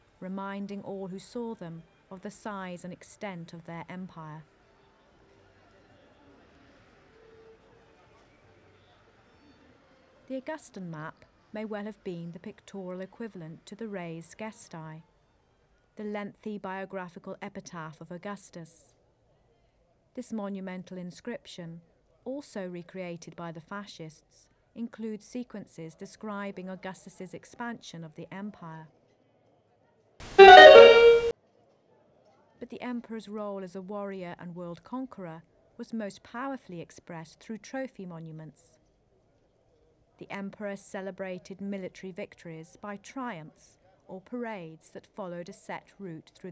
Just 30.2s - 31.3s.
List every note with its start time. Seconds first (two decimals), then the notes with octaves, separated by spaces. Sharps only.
30.39 G4
30.48 F#5
30.57 D#5
30.66 C#5
30.75 A#4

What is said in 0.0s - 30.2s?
reminding all who saw them of the size and extent of their empire. The Augustan map may well have been the pictorial equivalent to the Res Gestae, the lengthy biographical epitaph of Augustus. This monumental inscription, also recreated by the fascists, includes sequences describing Augustus's expansion of the empire